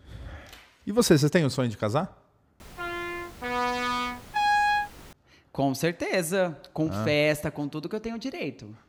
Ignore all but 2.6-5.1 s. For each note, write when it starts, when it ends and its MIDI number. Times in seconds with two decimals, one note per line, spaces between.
2.78 3.27 65
3.43 4.16 59
4.35 4.82 80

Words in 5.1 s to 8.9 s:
Com certeza. Com festa, com tudo que eu tenho direito.